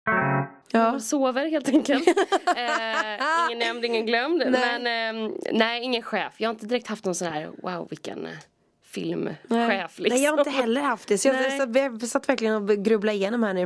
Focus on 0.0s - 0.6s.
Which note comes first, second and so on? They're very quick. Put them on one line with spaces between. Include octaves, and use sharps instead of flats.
A3 F#3 C4 C#3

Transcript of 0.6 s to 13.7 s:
Ja. Sover helt enkelt. eh, ingen nämnd, ingen glömd. Nej. Men ehm, nej, ingen chef. Jag har inte direkt haft någon sån här wow vilken filmchef liksom. Nej, jag har inte heller haft det. Så jag, Nej. så, jag satt verkligen och grubblade igenom här nu.